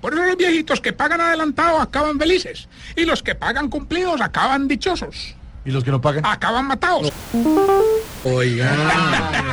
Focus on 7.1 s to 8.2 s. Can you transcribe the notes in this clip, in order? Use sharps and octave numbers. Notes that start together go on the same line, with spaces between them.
A#3
D#4
G4
G4
A4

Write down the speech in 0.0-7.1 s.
Por eso los viejitos que pagan adelantado acaban felices. Y los que pagan cumplidos acaban dichosos. ¿Y los que no pagan? Acaban matados.